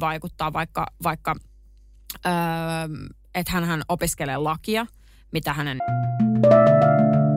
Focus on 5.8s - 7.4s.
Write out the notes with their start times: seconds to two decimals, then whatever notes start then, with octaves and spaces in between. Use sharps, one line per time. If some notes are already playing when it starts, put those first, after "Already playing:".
Already playing: F5
5.88 B2
6.03 B2
6.20 A3
6.36 B2
6.44 D5
6.50 A3 E5
6.66 D3 E5
6.82 D3 F5
6.99 A3
7.13 D3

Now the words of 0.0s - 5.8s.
vaikuttaa, vaikka, vaikka öö, että hän opiskelee lakia– mitä hänen